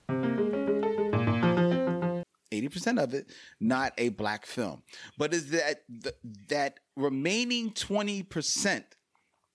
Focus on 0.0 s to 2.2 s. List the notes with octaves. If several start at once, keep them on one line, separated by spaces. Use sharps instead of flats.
C3
A#3
G#3
C#4
G#3
A4
G#3
A#2
A#2
F3
F3
C4
F3
F3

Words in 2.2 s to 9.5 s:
80% of it not a black film but is that that remaining 20%